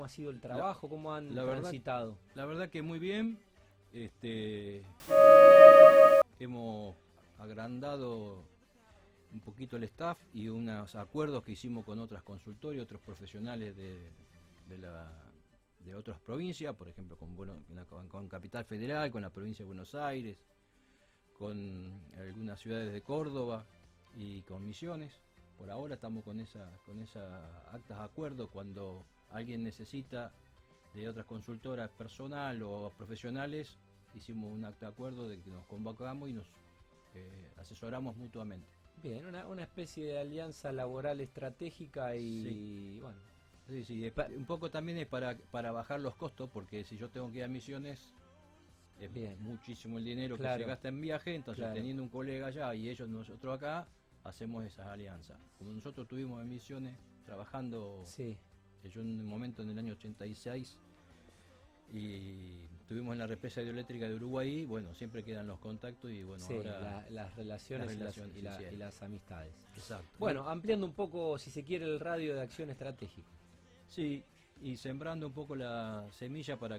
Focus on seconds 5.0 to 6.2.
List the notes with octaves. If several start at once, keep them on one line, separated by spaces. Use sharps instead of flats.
C#5 D#5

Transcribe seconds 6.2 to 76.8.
hemos agrandado un poquito el staff y unos acuerdos que hicimos con otras consultoras y otros profesionales de, de, otras provincias, por ejemplo, con, bueno, con Capital Federal, con la provincia de Buenos Aires, con algunas ciudades de Córdoba, y con misiones. Por ahora estamos con esa, con esa actas de acuerdo cuando alguien necesita de otras consultoras personal o profesionales, hicimos un acta de acuerdo de que nos convocamos y nos eh, asesoramos mutuamente. Bien, una, una, especie de alianza laboral estratégica y, bueno. Sí, sí, un poco también es para, para bajar los costos, porque si yo tengo que ir a misiones, es muchísimo el dinero que se gasta en viaje, entonces teniendo un colega allá y ellos nosotros acá, hacemos esas alianzas. Como nosotros tuvimos emisiones trabajando, sí. yo en un momento en el año 86 y estuvimos en la represa hidroeléctrica de Uruguay, bueno, siempre quedan los contactos y bueno, ahora las relaciones, y, las, amistades. Exacto. Bueno, ampliando un poco, si se quiere, el radio de acción estratégica. Sí, y sembrando un poco la semilla para